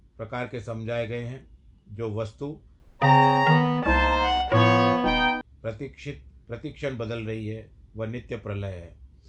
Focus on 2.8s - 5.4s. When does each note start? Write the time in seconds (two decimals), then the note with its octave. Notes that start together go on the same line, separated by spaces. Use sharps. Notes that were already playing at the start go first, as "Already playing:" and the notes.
3.02 C#3 C4 G#4 C#5 A#5
3.47 D#3 B3
3.86 C2 A#3 D#4 C5 A5
4.22 F#5
4.52 A2 F3 B3 C#5
5.04 D#1 D#4 G5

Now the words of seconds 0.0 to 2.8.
प्रकार के समझाए गए हैं। जो वस्तु